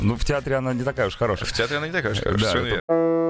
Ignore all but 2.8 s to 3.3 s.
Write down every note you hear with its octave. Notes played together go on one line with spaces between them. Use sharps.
E3